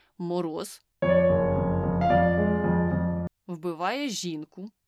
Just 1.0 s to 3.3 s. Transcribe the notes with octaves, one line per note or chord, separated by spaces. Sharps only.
F2 C#5
D5
C#5
F#1
F2
F2
F5
F2 D5
G#3
F2
F2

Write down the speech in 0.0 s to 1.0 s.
мороз